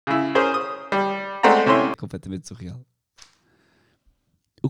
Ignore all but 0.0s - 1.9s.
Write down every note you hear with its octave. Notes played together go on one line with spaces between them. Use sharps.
C#3 E4
C#4 G#4 A#4 C5
D#6
G3
G#3 A3 C4 D5 F#5 A#5
C3 C#4 E4 C#5 C6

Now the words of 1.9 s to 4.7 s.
completamente surreal. O